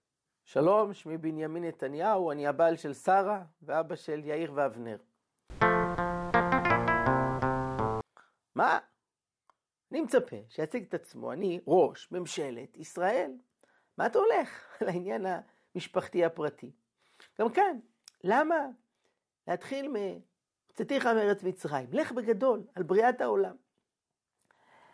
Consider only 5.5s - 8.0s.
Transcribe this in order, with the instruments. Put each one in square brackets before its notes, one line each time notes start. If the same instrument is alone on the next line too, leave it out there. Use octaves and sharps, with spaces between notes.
[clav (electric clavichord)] F3 A3
F3
F3 A#3
C4
F4
A#2 E4
E4
C3
C3
A2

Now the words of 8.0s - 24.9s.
מה? אני מצפה שיציג את עצמו, אני ראש ממשלת ישראל. מה אתה הולך לעניין המשפחתי הפרטי? גם כאן, למה להתחיל מ"צאתיך מארץ מצרים"? לך בגדול על בריאת העולם.